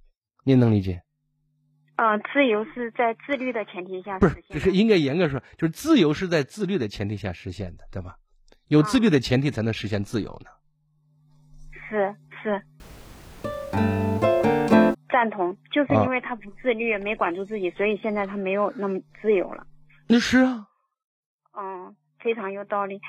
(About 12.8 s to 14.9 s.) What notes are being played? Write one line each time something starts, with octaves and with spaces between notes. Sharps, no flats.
D5
G2 A3
F4 C5 E5
D3 A#3 G5
F3 A3 C4 D4 B4 E5